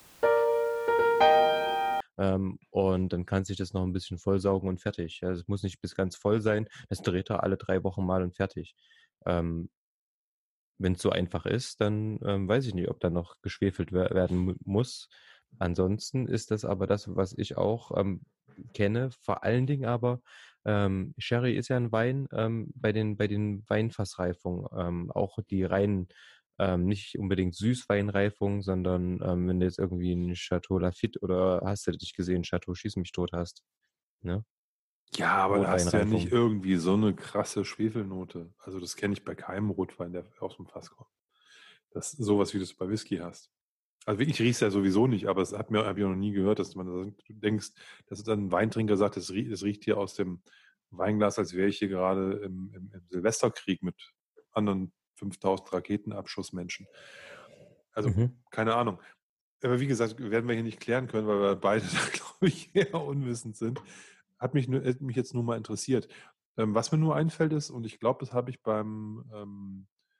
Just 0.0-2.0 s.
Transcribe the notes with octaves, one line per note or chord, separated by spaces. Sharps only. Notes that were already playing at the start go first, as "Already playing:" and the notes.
A#4 D5
A#4
A#4
D#5 G5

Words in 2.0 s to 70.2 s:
ähm, und dann kann sich das noch ein bisschen vollsaugen und fertig. Also es muss nicht bis ganz voll sein, das dreht er alle drei Wochen mal und fertig. Ähm, Wenn es so einfach ist, dann ähm, weiß ich nicht, ob da noch geschwefelt werden muss. Ansonsten ist das aber das, was ich auch ähm, kenne. Vor allen Dingen aber ähm, Sherry ist ja ein Wein ähm, bei den bei den Weinfassreifungen ähm, auch die reinen ähm, nicht unbedingt Süßweinreifung, sondern ähm, wenn du jetzt irgendwie ein Chateau Lafitte oder hast du dich gesehen, Chateau Schieß mich tot hast, ne? Ja, aber da hast du ja nicht irgendwie so eine krasse Schwefelnote. Also das kenne ich bei keinem Rotwein, der aus dem Fass kommt. Das sowas, wie du es bei Whisky hast. Also wirklich riecht ja sowieso nicht, aber es hat mir, habe ich noch nie gehört, dass man du denkst, dass dann ein Weintrinker sagt, es riecht, es riecht hier aus dem Weinglas, als wäre ich hier gerade im, im, im Silvesterkrieg mit anderen 5000 Raketenabschussmenschen. Also, mhm. keine Ahnung. Aber wie gesagt, werden wir hier nicht klären können, weil wir beide da, glaube ich, eher unwissend sind. Hat mich, nur, hat mich jetzt nur mal interessiert. Ähm, was mir nur einfällt ist, und ich glaube, das habe ich beim ähm,